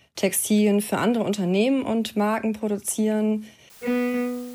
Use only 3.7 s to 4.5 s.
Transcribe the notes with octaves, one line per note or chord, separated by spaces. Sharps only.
B3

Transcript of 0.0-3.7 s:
Textilien für andere Unternehmen und Marken produzieren.